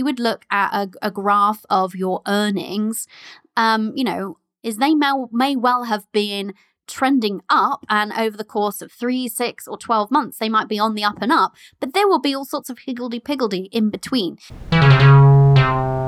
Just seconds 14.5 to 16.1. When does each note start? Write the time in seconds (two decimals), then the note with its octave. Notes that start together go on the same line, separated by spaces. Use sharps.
14.72 E3
14.82 C#3
14.90 C3
15.00 C#3
15.56 C3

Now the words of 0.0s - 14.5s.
would look at a, a graph of your earnings, um, you know, is they may, may well have been trending up and over the course of three, six, or 12 months, they might be on the up and up, but there will be all sorts of higgledy-piggledy in between.